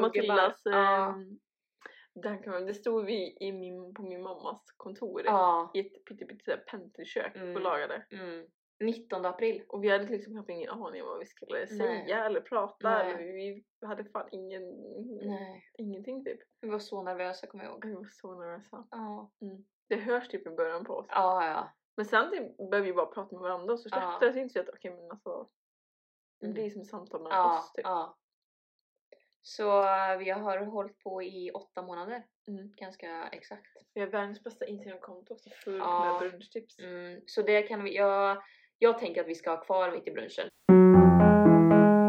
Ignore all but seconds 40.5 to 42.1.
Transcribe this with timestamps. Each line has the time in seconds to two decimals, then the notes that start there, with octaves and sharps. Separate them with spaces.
40.69 F#3
40.94 F2
41.20 G#3
41.45 E3
41.71 G#3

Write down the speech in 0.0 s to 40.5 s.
Matildas... Ja, ehm, Den kan det stod vi i min, på min mammas kontor ja. i ett pyttelite pentrykök Mm. och lagade. Mm. 19 april. Och vi hade liksom knappt ingen aning om vad vi skulle säga eller prata. Nej. Eller vi hade fan ingen, Nej, ingenting typ. vi var så nervösa kommer jag ihåg. Vi var så nervösa. Ja, Det hörs typ i början på oss. ja. ja. Men sen typ började vi bara prata med varandra och så släppte Ja. det. Så insåg jag att okej men alltså. Det Mm. blir som samtal mellan Ja, oss typ. ja. Så vi har hållit på i åtta månader, Mm. ganska exakt. Vi har världens bästa Instagramkonto också fullt Ja. med brunchtips. Mm, så det kan vi, jag, jag tänker att vi ska ha kvar mitt i brunchen.